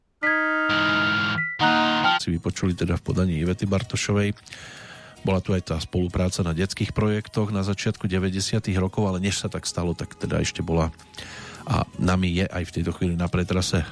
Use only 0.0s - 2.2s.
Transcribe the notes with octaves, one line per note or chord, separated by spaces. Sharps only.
D#4 F6 G#6 B6
G#2 E3
B6
D#3 A#3 D#4 F4 F#5 A#5 F#6
F3 G5 A5 F6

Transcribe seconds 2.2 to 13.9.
si vypočuli teda v podaní Ivety Bartošovej. Bola tu aj tá spolupráca na detských projektoch na začiatku 90. rokov, ale než sa tak stalo, tak teda ešte bola a nami je aj v tejto chvíli na pretrase